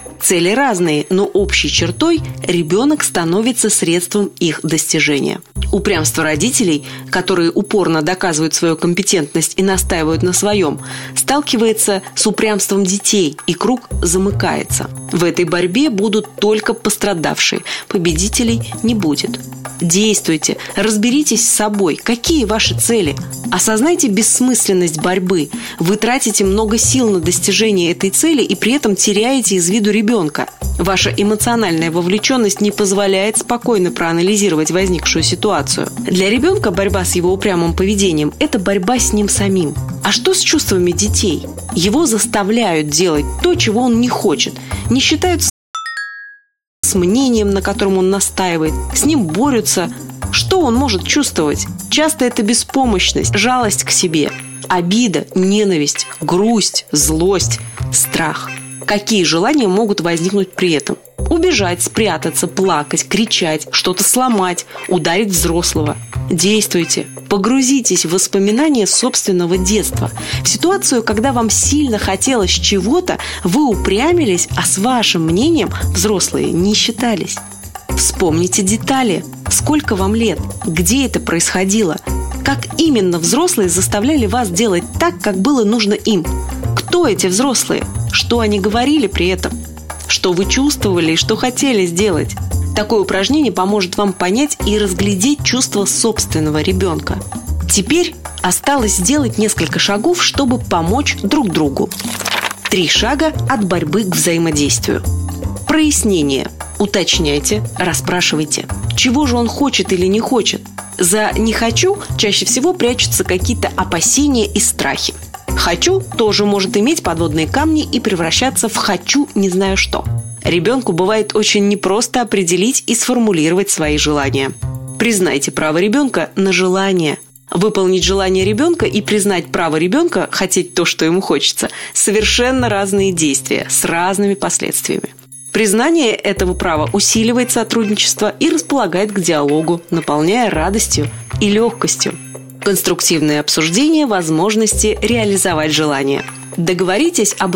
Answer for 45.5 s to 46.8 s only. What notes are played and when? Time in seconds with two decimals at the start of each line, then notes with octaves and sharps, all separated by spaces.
45.75 E6
45.86 A#6
45.97 G#6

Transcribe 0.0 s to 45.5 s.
Цели разные, но общей чертой ребенок становится средством их достижения. Упрямство родителей, которые упорно доказывают свою компетентность и настаивают на своем, сталкивается с упрямством детей, и круг замыкается. В этой борьбе будут только пострадавшие, победителей не будет. Действуйте, разберитесь с собой, какие ваши цели. Осознайте бессмысленность борьбы. Вы тратите много сил на достижение этой цели и при этом теряете из виду ребенка. Ваша эмоциональная вовлеченность не позволяет спокойно проанализировать возникшую ситуацию. Для ребенка борьба с его упрямым поведением– это борьба с ним самим. А что с чувствами детей? Его заставляют делать то, чего он не хочет. Не считаются